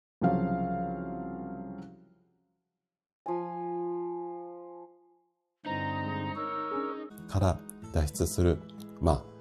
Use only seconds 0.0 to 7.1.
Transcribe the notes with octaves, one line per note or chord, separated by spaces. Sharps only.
C2 C#3 F3 F#3 F5
F3 G#5
G2 D3 C4 D#4 E4 B4 A#5
G#3
A#4 C#5 E6
C#4 D4 G#4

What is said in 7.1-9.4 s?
から脱出する、まあ、